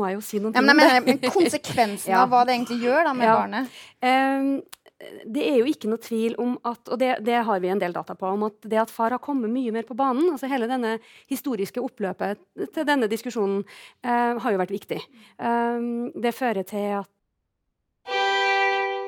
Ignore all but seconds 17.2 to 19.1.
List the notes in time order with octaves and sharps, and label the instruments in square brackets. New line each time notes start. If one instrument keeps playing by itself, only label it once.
[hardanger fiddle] G4 B4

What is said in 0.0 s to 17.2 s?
må jeg jo si noe. Ja, men, men, men konsekvensen ja. av hva det egentlig gjør da med ja. barnet? Um, det er jo ikke noe tvil om at Og det, det, har vi en del data på. om at Det at far har kommet mye mer på banen, altså hele denne historiske oppløpet til denne diskusjonen, eh, har jo vært viktig. Um, det fører til at